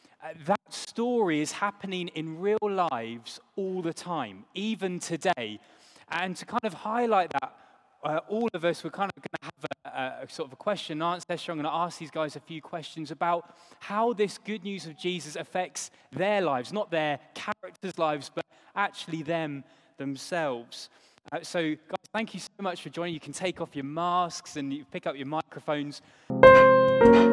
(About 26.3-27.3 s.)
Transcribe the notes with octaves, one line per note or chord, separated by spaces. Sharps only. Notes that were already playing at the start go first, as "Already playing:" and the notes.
Already playing: C3 F3 G#3 C4
C5
F#3 A#3 C#4 F#4 A#4 C#5